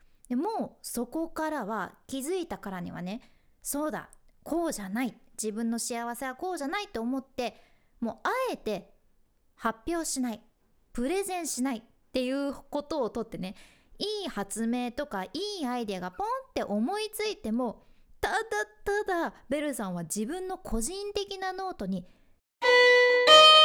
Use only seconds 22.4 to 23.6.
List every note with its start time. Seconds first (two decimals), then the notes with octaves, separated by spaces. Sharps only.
22.63 B4
23.27 D#5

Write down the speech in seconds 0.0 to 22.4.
でもそこからは気づいたからにはねそうだこうじゃない。自分の幸せはこうじゃないと思ってもうあえて発表しない。プレゼンしないっていうことをとってねいい発明とかいいアイデアがポンって思いついてもただただベルさんは自分の個人的なノートに